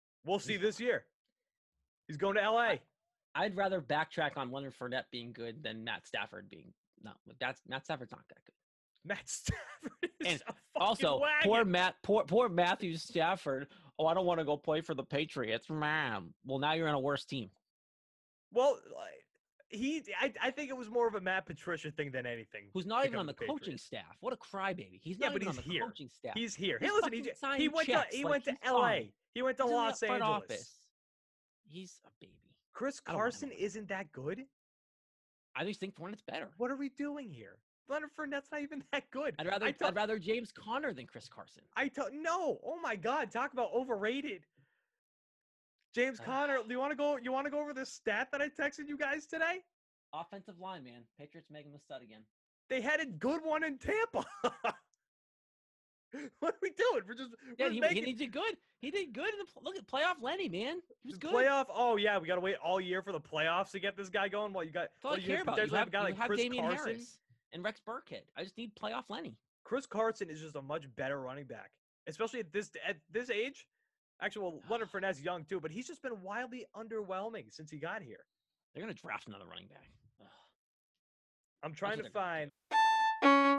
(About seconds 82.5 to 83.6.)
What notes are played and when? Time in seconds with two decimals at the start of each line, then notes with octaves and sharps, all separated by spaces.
82.71 A5
83.22 C#4